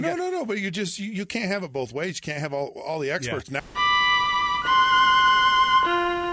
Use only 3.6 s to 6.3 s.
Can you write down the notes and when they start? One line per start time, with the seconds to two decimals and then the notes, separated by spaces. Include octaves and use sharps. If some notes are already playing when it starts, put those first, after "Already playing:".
3.76 B5 D6
4.64 C6 F#6
5.85 F4